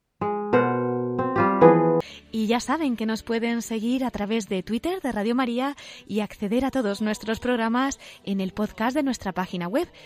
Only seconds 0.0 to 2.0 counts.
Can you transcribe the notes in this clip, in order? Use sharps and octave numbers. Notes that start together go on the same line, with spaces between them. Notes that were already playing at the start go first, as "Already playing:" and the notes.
G#3
B2 A#4 C5 F#5
C4
G3 F4 G4
E3 F3 B3 G#4